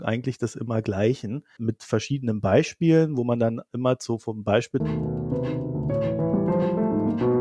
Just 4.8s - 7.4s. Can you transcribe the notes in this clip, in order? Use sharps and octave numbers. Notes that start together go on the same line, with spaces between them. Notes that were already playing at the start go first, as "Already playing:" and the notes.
Already playing: D#2 A3 A#4
B2
B2
B2
C3 B4
D#3
D#3
D2
A2 C#5
E3
E3
G3
F3 C5
F3
A3
G#2
A#3
B2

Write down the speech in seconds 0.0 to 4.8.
eigentlich des immer Gleichen mit verschiedenen Beispielen, wo man dann immer so vom Beispiel